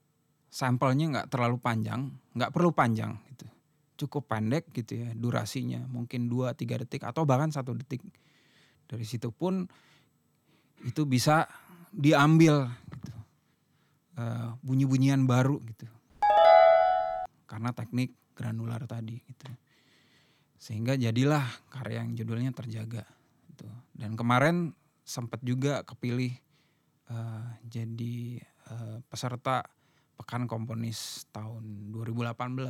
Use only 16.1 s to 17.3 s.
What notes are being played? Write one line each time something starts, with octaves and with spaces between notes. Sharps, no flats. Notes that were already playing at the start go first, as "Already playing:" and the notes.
G#5
D#5
E5
F#5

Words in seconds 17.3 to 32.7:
karena teknik granular tadi gitu. Sehingga jadilah karya yang judulnya terjaga gitu. Dan kemarin sempat juga kepilih uh, jadi uh, peserta Pekan Komponis tahun 2018